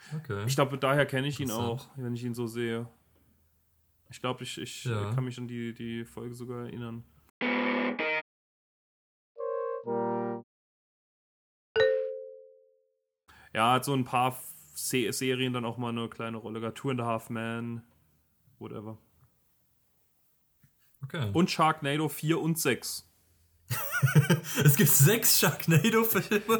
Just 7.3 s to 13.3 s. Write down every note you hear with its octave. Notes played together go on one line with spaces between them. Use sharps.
G#2 B3
D#4 A#4
A#4 C5 C#5
A#2 G3 A#4
A4 C5